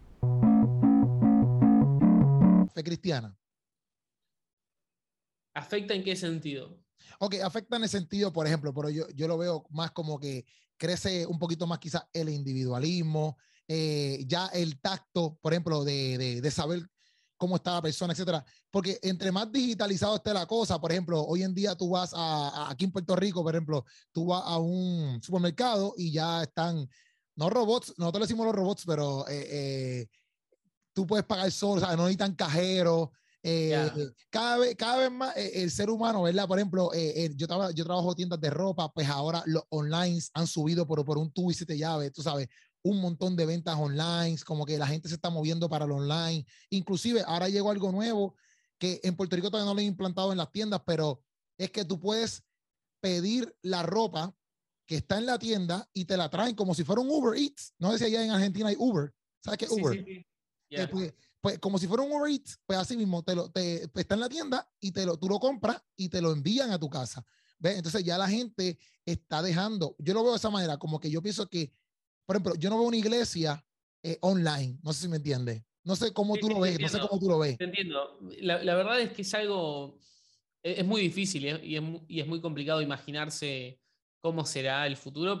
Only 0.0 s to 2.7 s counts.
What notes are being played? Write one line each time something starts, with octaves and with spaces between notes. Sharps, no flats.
B2
A3 C#4
B2
A3 C#4
B2
A3 C#4
B2
A3 C#4
C#3
F#3 A3 D4
C#3
F#3 A3 D4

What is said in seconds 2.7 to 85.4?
fe cristiana. ¿Afecta en qué sentido? Ok, afecta en el sentido, por ejemplo, pero yo, yo lo veo más como que crece un poquito más quizás el individualismo, eh, ya el tacto, por ejemplo, de, de, saber cómo está la persona, etcétera. Porque entre más digitalizado esté la cosa, por ejemplo, hoy en día tú vas a, aquí en Puerto Rico, por ejemplo, tú vas a un supermercado y ya están, no robots, nosotros le decimos los robots, pero eh, eh, tú puedes pagar solo, o sea, no necesitan cajeros. Eh, cada, vez, cada vez más eh, el ser humano, ¿verdad? Por ejemplo, eh, yo, trabajo, yo trabajo tiendas de ropa, pues ahora los online han subido por, por un tubo y siete llaves, tú sabes, un montón de ventas online, como que la gente se está moviendo para el online. Inclusive ahora llegó algo nuevo que en Puerto Rico todavía no lo he implantado en las tiendas, pero es que tú puedes pedir la ropa que está en la tienda y te la traen como si fuera un Uber Eats. No sé si allá en Argentina hay Uber. ¿Sabes qué es Uber? Sí, sí, pues como si fuera un Uber Eats, pues así mismo te lo, te, pues, está en la tienda y te lo, tú lo compras y te lo envían a tu casa. ¿Ves? Entonces ya la gente está dejando, yo lo veo de esa manera, como que yo pienso que, por ejemplo, yo no veo una iglesia eh, online, no sé si me entiendes. No sé cómo tú lo ves, no sé cómo tú lo ves. Te entiendo. La, la verdad es que es algo, es, muy difícil ¿eh? y, es, y es muy complicado imaginarse cómo será el futuro,